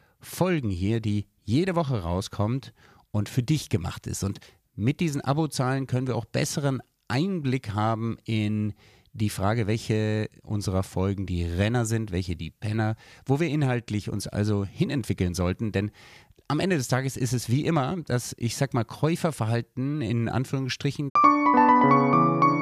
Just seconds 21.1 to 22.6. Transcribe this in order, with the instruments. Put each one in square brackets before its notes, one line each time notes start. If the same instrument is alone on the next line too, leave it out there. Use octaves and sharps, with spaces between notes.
[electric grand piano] D6
D4 C#6
B5
B3 A5
B5
C#3 B5
C#6
E3 D6
D4 C#6